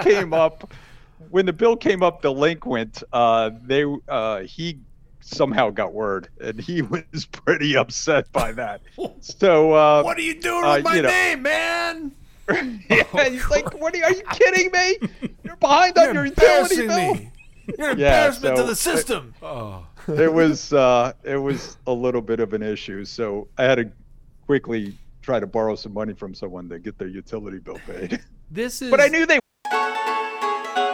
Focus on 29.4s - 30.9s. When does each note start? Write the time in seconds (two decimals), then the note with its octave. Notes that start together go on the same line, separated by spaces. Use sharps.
29.65 G#5
29.71 E4 A4 C#5 F#5
29.83 F#5
29.95 A5
30.06 E4 A4 C#5
30.41 E4 G#4 C#5
30.64 E5
30.76 E4 G#4 C#5 F#5